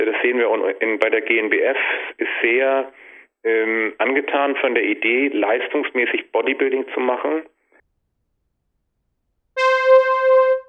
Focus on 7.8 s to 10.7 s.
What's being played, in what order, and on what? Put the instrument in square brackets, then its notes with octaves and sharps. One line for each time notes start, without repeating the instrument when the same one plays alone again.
[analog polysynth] C5